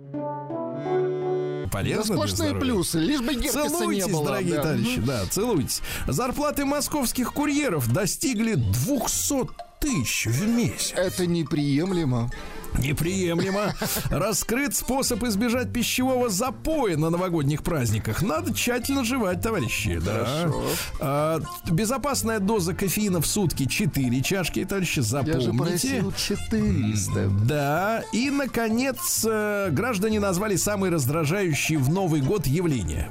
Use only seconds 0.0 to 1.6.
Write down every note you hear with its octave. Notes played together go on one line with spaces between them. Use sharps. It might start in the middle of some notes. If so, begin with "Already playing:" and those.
Already playing: C#3
D4
B2 E4
D3
F#4
D3
F#4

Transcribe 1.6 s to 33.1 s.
Да полезно для сплошные плюсы, лишь бы Целуйтесь, не было. дорогие да. товарищи, да, целуйтесь. Зарплаты московских курьеров достигли 200 тысяч в месяц. Это неприемлемо. Неприемлемо. Раскрыт способ избежать пищевого запоя на новогодних праздниках. Надо тщательно жевать, товарищи. Да. Хорошо. А, безопасная доза кофеина в сутки 4 чашки, товарищи, Я же запомните. просил 400. Да, и, наконец, э, граждане назвали самые раздражающие в Новый год явления.